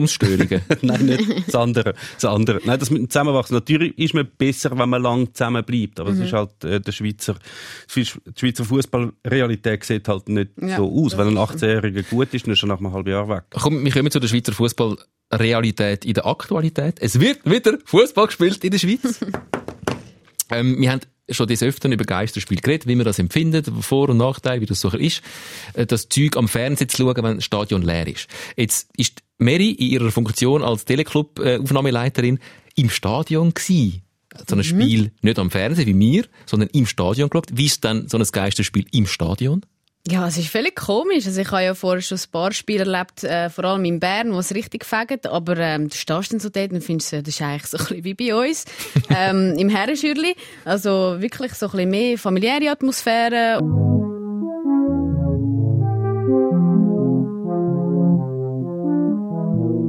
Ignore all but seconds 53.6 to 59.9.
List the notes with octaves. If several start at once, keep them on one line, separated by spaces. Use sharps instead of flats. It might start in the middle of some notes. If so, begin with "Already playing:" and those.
Already playing: D#3 B3
G#2
G#3
G#3
E4
C#4
E2
C#3
A2
A2
G4
G4
C4
F3
G#3
C3
G#3
F3
C#3
C#3
C3
C3
F3
D4
G#3
E3
A#2